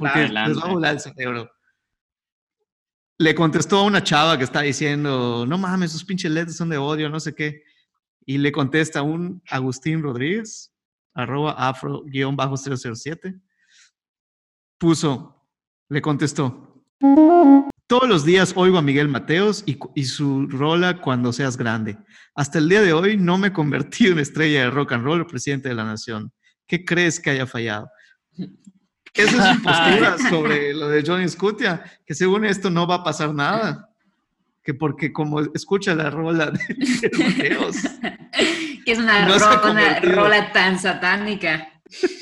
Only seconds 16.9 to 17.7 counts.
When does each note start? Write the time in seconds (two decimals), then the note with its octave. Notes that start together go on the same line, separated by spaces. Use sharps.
17.03 C#4
17.17 D#4
17.29 F4
17.43 C#4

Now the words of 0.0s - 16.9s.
porque les va a volar el cerebro. Le contestó a una chava que está diciendo, no mames, esos pinches leds son de odio, no sé qué. Y le contesta un Agustín Rodríguez, arroba afro-007. Puso, le contestó,